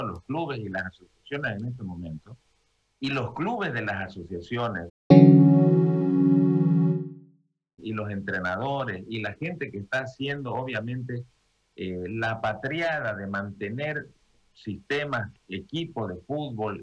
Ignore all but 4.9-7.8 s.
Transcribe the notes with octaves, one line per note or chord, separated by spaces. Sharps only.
D3 E3 F#3 C#4 F#4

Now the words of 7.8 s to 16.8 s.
y los entrenadores y la gente que está haciendo, obviamente, eh, la patriada de mantener sistemas, equipos de fútbol